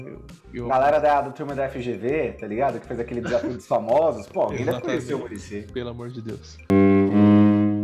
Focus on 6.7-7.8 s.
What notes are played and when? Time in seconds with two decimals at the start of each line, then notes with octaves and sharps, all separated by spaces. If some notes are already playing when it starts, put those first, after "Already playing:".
Already playing: G2
7.12 G#2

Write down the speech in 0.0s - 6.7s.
Eu, eu... Galera da, da turma da FGV, tá ligado? Que fez aquele desafio dos famosos. Pô, alguém deve conhecer o Murici. Pelo amor de Deus.